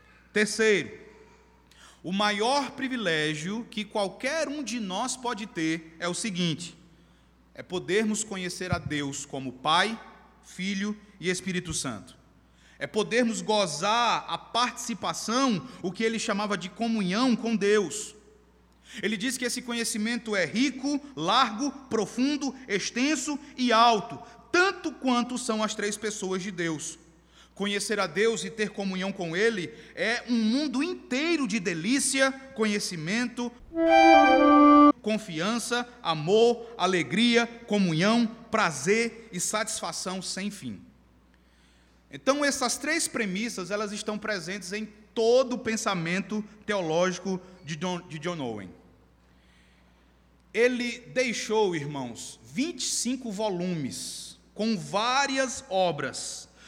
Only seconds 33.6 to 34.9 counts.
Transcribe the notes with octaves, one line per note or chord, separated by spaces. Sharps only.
E4
G5
E4
D4
C4
D4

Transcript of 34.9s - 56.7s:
confiança, amor, alegria, comunhão, prazer e satisfação sem fim. Então, essas três premissas elas estão presentes em todo o pensamento teológico de John, de John Owen. Ele deixou, irmãos, 25 volumes com várias obras